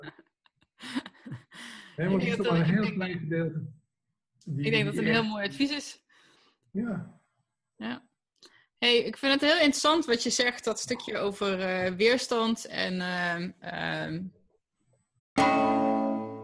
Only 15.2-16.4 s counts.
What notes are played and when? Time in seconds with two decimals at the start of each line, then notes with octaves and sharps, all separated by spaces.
15.38 A2 A3 C#4 D4 D#5 G5 B5